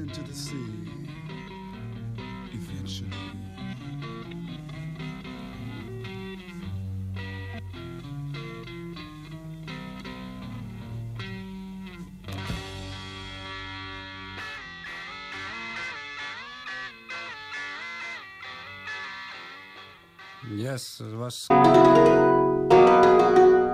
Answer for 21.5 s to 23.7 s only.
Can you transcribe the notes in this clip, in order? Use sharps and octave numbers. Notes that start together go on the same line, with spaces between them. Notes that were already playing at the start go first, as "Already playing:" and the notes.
Already playing: C#3 F#3 B3 C#5
E4
F#4
G#4
A#4
B4
B2 F#3 A#3 C#5
B4
G#4
F#4
F#4